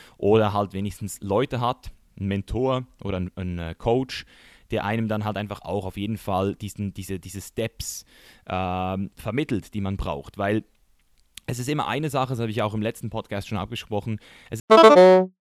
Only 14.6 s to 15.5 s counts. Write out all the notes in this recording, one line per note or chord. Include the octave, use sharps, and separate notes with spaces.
A3
E4
A3
D4
F#3